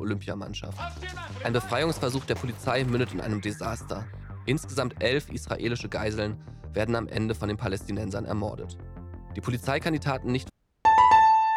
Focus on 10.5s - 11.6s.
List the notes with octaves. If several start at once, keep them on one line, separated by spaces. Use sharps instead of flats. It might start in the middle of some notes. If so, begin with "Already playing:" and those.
A5
B5
A5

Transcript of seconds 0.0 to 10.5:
Olympiamannschaft. Ein Befreiungsversuch der Polizei mündet in einem Desaster. Insgesamt elf israelische Geiseln werden am Ende von den Palästinensern ermordet. Die Polizei kann die Taten nicht